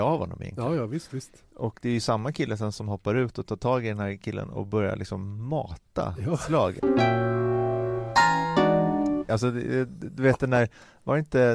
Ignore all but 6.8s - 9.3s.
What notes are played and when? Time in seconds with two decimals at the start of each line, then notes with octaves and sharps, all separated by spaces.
6.83 C4 C#4 G4
6.97 A#2 C#4 F#4 E5 G5
8.16 E3 G#5 A#5 C6 F6 A6
8.57 G#3 D4 D#4 F#4 D5 F#5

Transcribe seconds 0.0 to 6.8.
av honom egentligen. Ja, ja visst, visst. Och det är ju samma kille sen som hoppar ut och tar tag i den här killen och börjar liksom mata ja. slag.